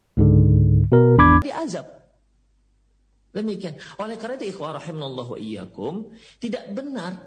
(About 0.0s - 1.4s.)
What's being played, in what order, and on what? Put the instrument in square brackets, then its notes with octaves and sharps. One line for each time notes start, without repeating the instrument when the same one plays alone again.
[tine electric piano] C#2 G#2 D3
B2 A#4
G#1 E2 D4 B5 D6 G#6